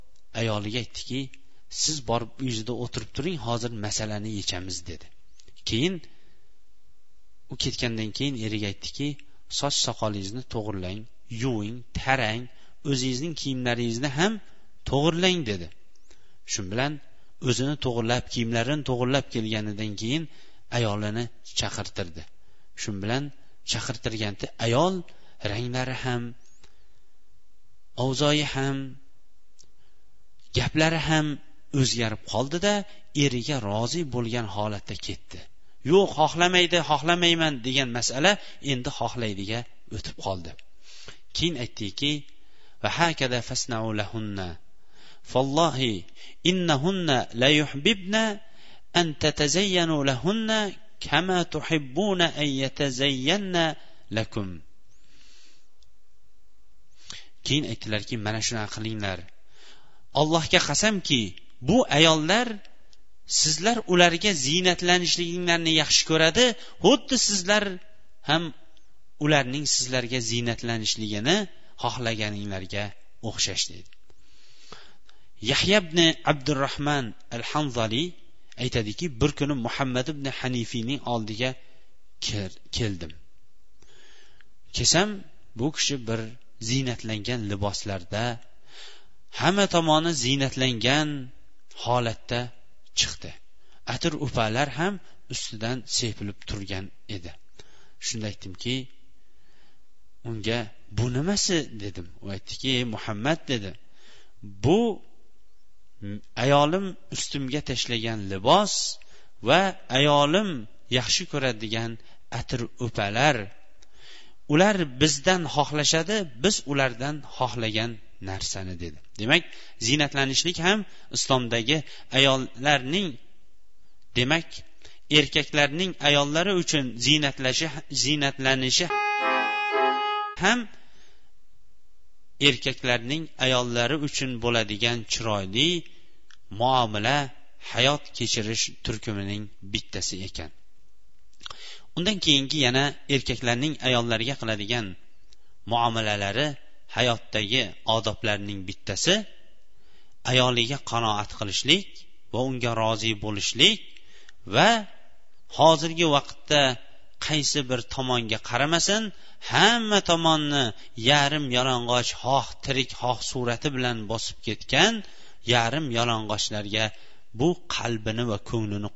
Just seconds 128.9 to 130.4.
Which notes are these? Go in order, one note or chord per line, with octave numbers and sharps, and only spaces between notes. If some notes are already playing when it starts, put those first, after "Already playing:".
Already playing: G#4
A3 C4 E4 G4
C4 E4 G4 G#4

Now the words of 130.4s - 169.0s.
ham erkaklarning ayollari uchun bo'ladigan chiroyli muomala hayot kechirish turkumining bittasi ekan. Undan keyingi yana erkaklarning ayollarga qiladigan muomalalari hayotdagi odoblarning bittasi ayoliga qanoat qilishlik va unga rozi bo'lishlik va hozirgi vaqtda qaysi bir tomonga qaramasin hamma tomonni yarim yalang'och xoh tirik xoh surati bilan bosib ketgan yarim yalang'ochlarga bu qalbini va ko'nglini